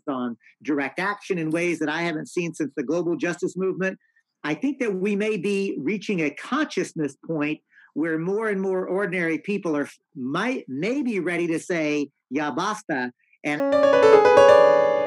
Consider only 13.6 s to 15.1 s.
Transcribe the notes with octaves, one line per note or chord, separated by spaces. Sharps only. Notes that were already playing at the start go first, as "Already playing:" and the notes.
Already playing: C#4
D5
C#5
B4
A4
G#4
B4
C#5
D5